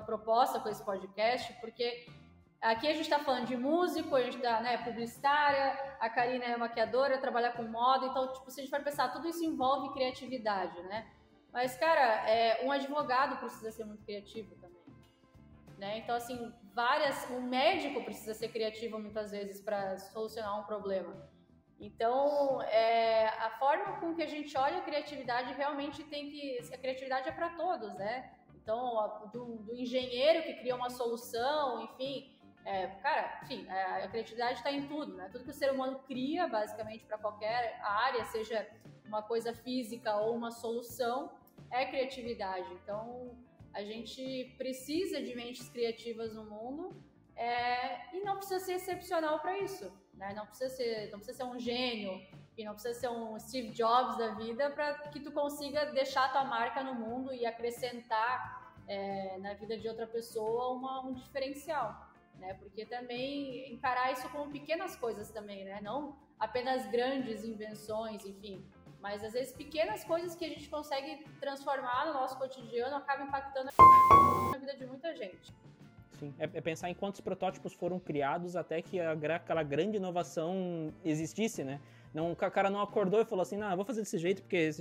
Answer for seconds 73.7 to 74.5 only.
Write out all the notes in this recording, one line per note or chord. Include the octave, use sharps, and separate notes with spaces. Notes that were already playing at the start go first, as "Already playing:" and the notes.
C6
C#6